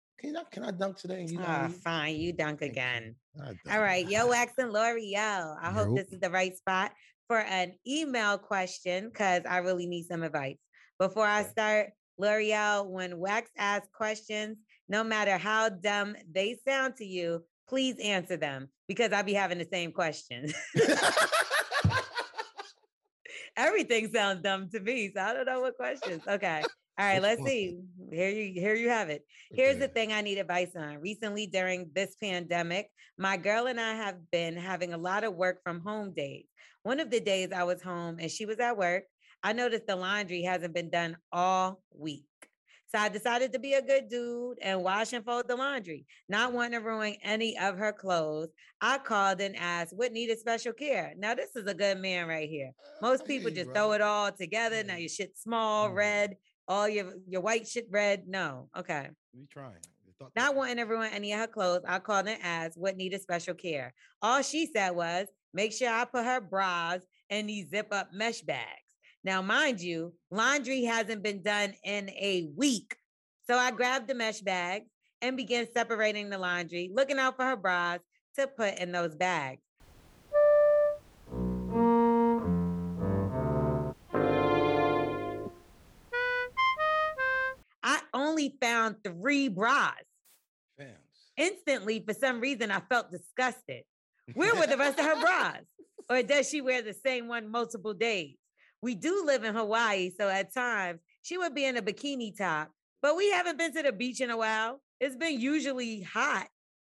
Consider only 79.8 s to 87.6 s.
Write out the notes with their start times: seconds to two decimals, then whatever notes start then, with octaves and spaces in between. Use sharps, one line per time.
80.34 D5
81.28 B1
81.71 A#3
82.42 F2
82.97 A1 G2
83.31 D2 C3
84.14 G#1 D3 C4 F4
86.13 B4
86.58 C6
86.79 D#5
87.18 C5